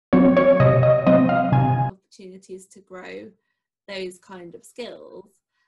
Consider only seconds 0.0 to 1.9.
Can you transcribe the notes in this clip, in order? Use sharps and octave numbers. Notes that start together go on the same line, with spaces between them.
F#3 C4 C#5
C#5
C3 D#5
D#5
F#3 C4 D#5
F5
C3 G#5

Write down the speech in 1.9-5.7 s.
opportunities to grow those kind of skills.